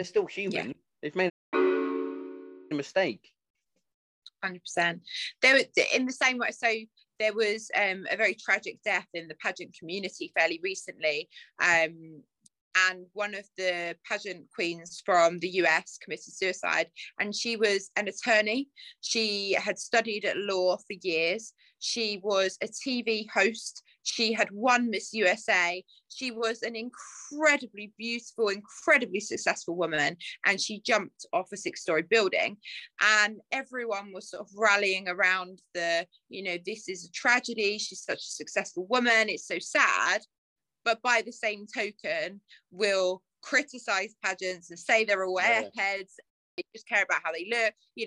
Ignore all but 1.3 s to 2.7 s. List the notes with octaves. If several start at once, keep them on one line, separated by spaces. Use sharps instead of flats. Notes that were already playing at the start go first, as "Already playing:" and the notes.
C#4 D#4 F4 F#4 A4 C#5